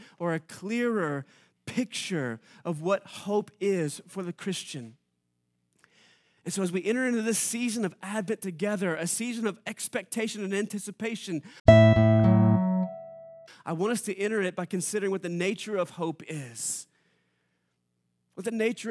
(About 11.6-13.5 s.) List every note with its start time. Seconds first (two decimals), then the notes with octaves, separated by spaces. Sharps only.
11.68 A2 E5
11.96 A2
12.24 F#3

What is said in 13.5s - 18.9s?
I want us to enter it by considering what the nature of hope is what the nature